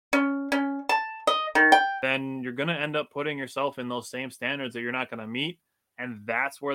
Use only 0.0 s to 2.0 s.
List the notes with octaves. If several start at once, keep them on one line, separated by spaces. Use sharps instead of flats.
C#4
C#4
A5
D#5
D#3
G5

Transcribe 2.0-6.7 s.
then you're going to end up putting yourself in those same standards that you're not going to meet and that's where